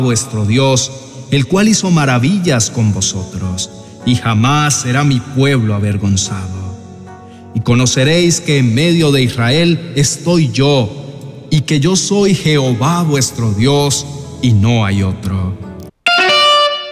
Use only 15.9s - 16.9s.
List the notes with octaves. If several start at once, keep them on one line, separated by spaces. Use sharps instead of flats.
F5
F#4
D5